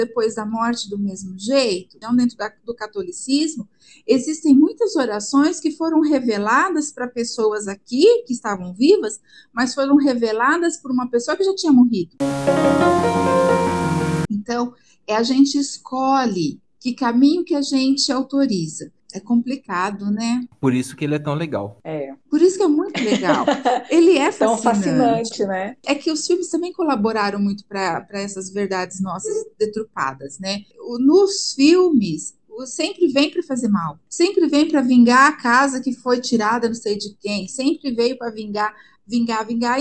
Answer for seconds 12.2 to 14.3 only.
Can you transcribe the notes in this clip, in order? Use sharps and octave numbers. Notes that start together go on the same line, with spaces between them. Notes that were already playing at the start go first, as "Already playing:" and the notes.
Already playing: C#3 C#4
C#3
F3 C#4
D#4
F#2 C#4
F#2 F4
F3
A#4
F#2
C5
F#2
F2 A#4
F2
D#3
D#3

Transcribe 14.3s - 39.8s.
Então, é a gente escolhe que caminho que a gente autoriza. É complicado, né? Por isso que ele é tão legal. É. Por isso que é muito legal. Ele é Tão fascinante. fascinante, né? É que os filmes também colaboraram muito para essas verdades nossas detrupadas, né? Nos filmes, o- sempre vem para fazer mal, sempre vem para vingar a casa que foi tirada, não sei de quem, sempre veio para vingar, vingar, vingar.